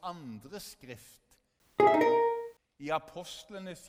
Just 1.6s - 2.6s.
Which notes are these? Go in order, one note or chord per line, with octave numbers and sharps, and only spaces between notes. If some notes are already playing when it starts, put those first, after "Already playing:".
G#4
E5
D#4
A#4